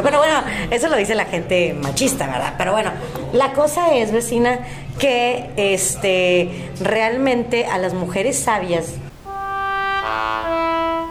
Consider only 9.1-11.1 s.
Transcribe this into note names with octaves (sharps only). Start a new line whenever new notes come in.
G4
A2
E4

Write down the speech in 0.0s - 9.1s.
Bueno, bueno, eso lo dice la gente machista, ¿verdad? Pero bueno, la cosa es, vecina, que este realmente a las mujeres sabias